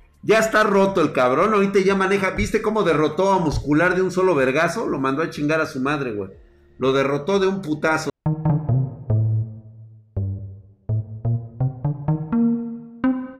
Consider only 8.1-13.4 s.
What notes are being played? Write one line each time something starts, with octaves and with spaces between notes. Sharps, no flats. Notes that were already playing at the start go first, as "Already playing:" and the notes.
D#3
D#3
D3
A#2
C3
A2
G2
A2
A#2
C3
D3
D#3
A#3
C4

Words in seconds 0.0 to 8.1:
Ya está roto el cabrón. Ahorita ya maneja. ¿Viste cómo derrotó a muscular de un solo vergazo? Lo mandó a chingar a su madre, güey. Lo derrotó de un putazo.